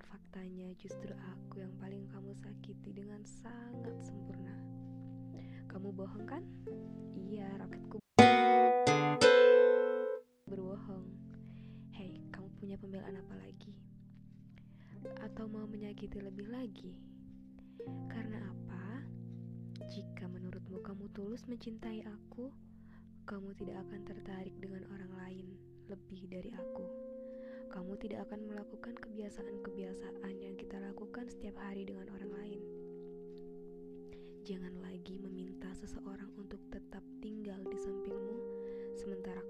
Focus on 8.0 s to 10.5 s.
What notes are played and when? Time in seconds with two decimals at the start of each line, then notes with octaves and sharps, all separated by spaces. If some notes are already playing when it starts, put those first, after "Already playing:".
8.19 A#3 B3 F#4
8.87 D3 G#4
9.21 A4 B4 C5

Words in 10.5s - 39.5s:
berbohong. Hei, kamu punya pembelaan apa lagi? Atau mau menyakiti lebih lagi? Karena apa? Jika menurutmu kamu tulus mencintai aku, kamu tidak akan tertarik dengan orang lain lebih dari aku kamu tidak akan melakukan kebiasaan-kebiasaan yang kita lakukan setiap hari dengan orang lain. Jangan lagi meminta seseorang untuk tetap tinggal di sampingmu, sementara